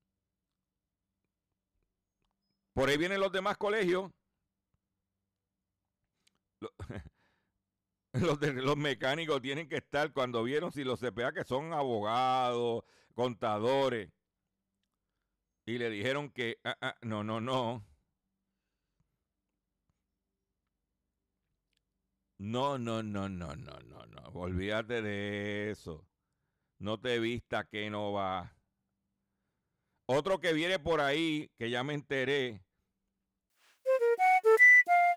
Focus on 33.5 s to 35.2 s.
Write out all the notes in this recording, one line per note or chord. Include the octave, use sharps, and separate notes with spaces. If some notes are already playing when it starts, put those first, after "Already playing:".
C5
A#4
F#5
A4
B6
F5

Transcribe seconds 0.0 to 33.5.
Por ahí vienen los demás colegios. Los, los mecánicos tienen que estar cuando vieron si los CPA que son abogados, contadores. Y le dijeron que, ah, ah, no, no, no. No, no, no, no, no, no, no. Olvídate de eso. No te vista que no va. Otro que viene por ahí, que ya me enteré,